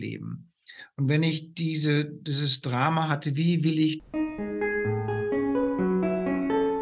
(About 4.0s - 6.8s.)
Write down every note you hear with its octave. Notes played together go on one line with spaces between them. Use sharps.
D#4
G#3
G#4
A2
G#4
C#4
B4
F#3
E4
C#4
A4